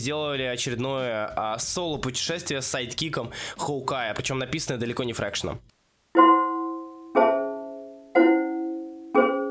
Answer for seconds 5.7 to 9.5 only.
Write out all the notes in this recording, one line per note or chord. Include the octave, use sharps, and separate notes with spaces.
E4 C5 F#5 C6
C#4 G#4 C5 E5 A5
C#4 E4 C5 F#5
C#4 G#4 C5